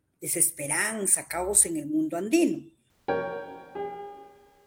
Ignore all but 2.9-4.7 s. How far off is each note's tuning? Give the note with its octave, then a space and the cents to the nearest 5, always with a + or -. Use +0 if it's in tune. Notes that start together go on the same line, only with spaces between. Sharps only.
A#4 +0 C#5 +15 G5 +0
G#4 -40 G5 +20